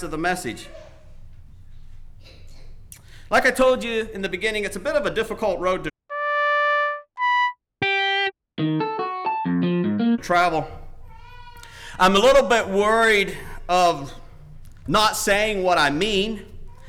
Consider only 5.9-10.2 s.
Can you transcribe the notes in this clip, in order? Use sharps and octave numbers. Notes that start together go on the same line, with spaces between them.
D5
B5
G4
D#3
A4
F#4
A5
F2
F3
G#2
A#3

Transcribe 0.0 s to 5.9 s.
of the message? Like I told you in the beginning, it's a bit of a difficult road to